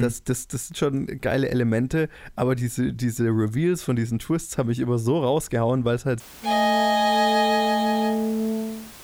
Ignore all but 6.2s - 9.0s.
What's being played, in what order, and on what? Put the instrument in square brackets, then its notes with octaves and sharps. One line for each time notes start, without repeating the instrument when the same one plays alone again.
[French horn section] A3 [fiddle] D#5 G#5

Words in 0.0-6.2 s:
Das, das, das sind schon geile Elemente. Aber diese, diese Reveals von diesen Twists haben mich immer so rausgehauen, weil es halt